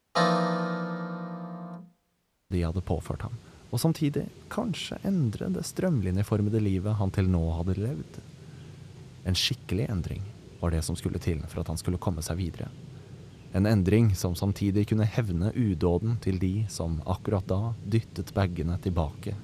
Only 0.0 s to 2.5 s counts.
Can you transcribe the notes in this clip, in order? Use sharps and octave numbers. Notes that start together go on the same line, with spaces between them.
E3 F3 A#3 D4 D#4 F4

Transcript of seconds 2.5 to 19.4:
de hadde påført ham, og samtidig kanskje endre det strømlinjeformede livet han til nå hadde levd. En skikkelig endring var det som skulle til for at han skulle komme seg videre. En endring som samtidig kunne hevne udåden til de som akkurat da dyttet bagene tilbake